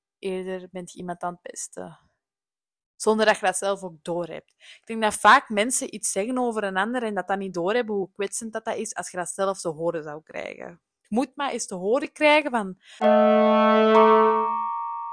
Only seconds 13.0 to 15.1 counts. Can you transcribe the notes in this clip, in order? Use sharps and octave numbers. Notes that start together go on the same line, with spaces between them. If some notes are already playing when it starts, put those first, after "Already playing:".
A3 D#5 F#5
A#5 C#6 D6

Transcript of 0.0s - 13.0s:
eerder bent je iemand aan het pesten. Zonder dat je dat zelf ook doorhebt. Ik denk dat vaak mensen iets zeggen over een ander en dat dat niet doorhebben hoe kwetsend dat, dat is als je dat zelf zo horen zou krijgen. Je moet maar eens te horen krijgen van